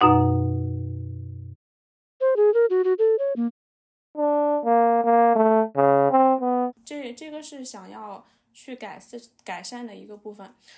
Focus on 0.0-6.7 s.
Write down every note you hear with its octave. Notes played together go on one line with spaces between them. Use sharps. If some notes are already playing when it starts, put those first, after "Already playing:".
F#2 B2 D#4 F#5
C5
G#4
A#4
F#4
F#4
A4
C#5
A#3
D4
A#3
A#3
A3
C#3
C4
B3